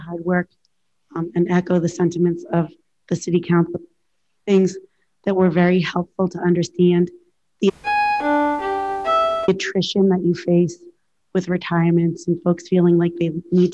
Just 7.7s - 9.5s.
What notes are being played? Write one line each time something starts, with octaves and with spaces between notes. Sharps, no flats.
G#5
D4
G4
E5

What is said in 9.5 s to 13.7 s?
attrition that you face with retirements and folks feeling like they need